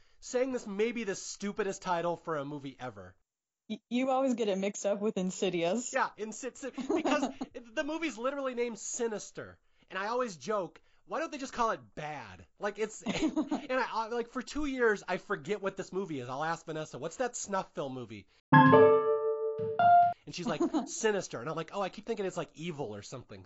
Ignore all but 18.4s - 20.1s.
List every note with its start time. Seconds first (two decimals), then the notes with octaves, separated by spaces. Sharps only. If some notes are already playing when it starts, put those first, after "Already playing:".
18.52 D3 C4 A5 C6 G#6
18.73 A4 D5
19.79 F5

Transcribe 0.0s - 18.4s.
saying this may be the stupidest title for a movie ever. You always get it mixed up with Insidious. Yeah, Insidious, because the movie's literally named Sinister. And I always joke, why don't they just call it bad? Like it's, and I like for two years I forget what this movie is. I'll ask Vanessa, what's that snuff film movie?